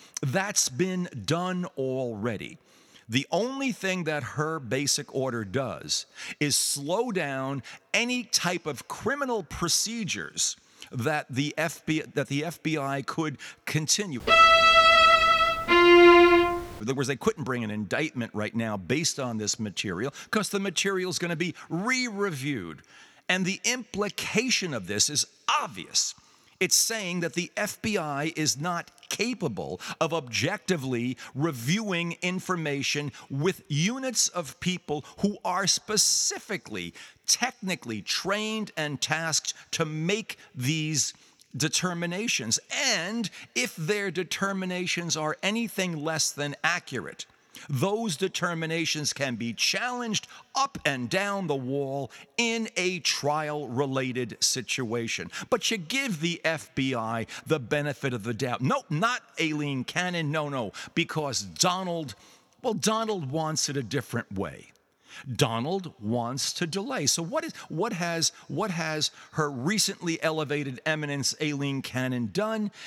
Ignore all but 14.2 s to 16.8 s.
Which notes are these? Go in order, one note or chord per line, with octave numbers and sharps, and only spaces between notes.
E5
F4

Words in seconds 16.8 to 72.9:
In other words, they couldn't bring an indictment right now based on this material because the material is going to be re-reviewed. And the implication of this is obvious. It's saying that the FBI is not capable of objectively reviewing information with units of people who are specifically, technically trained and tasked to make these determinations. And if their determinations are anything less than accurate, those determinations can be challenged up and down the wall in a trial related situation. But you give the FBI the benefit of the doubt. Nope, not Aileen Cannon. No, no, because Donald, well, Donald wants it a different way. Donald wants to delay. So what is what has what has her recently elevated eminence Aileen Cannon done